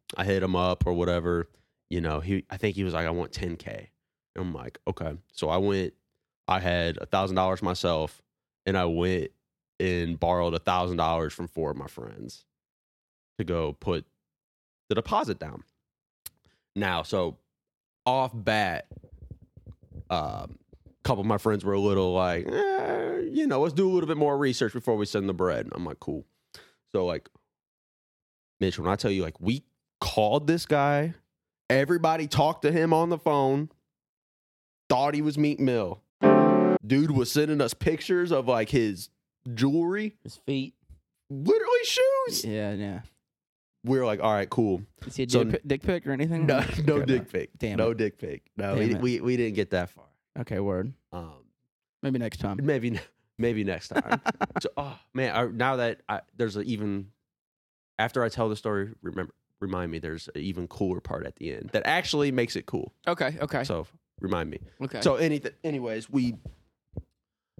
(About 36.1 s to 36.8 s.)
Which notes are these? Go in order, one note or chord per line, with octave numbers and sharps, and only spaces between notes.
D3 G3 A3 C4 G4
F#3
E3
F#3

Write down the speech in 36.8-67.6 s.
Dude was sending us pictures of like his jewelry, His feet. literally shoes. Yeah, yeah. We were like, all right, cool. Is he a So- dick, pic- dick pic or anything? No, no Okay, dick pic. Damn no it. dick pic. No, we, we we didn't get that far. Okay, word. Um, Maybe next time. maybe maybe next time. so, oh man, I, now that I, there's an even after I tell the story, remember remind me there's an even cooler part at the end that actually makes it cool. Okay, okay, So remind me. okay. So anything, anyways, we